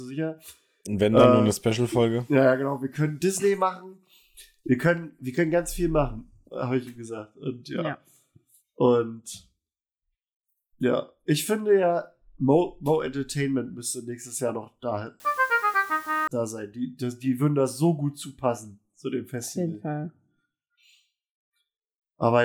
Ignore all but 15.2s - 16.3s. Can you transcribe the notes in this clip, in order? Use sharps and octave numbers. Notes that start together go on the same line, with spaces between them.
D5
C5
A#4
G#4
G4
D#4
D#4